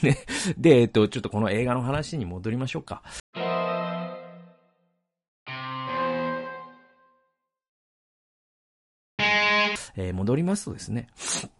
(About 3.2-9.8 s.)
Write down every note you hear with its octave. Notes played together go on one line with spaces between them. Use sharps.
F3 B3 A#4 C5 D#5 E5
C3
E2 C5
G#3